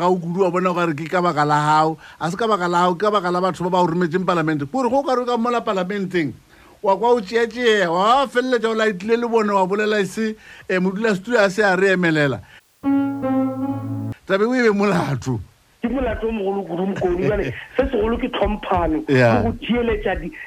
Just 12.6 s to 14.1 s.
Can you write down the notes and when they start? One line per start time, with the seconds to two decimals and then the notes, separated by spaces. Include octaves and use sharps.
12.84 A#2 C#4
13.22 C4
13.60 A2 C#4